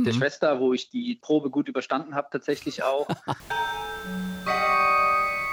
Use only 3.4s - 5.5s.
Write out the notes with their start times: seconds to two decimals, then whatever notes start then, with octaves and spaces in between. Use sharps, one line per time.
3.50 A4 G#5 A#5 G6
4.02 F#3
4.47 G3 D#5 F#5 C#6 D#6 B6 C#7